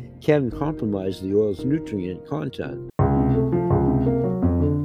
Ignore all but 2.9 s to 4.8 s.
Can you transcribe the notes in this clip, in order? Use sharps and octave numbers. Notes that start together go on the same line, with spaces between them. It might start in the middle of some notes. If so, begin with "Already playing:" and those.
C#2
C3
A3
F3
C#2
C3
A#3
F#3
F2
D3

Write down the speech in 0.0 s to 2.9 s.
can compromise the oil's nutrient content.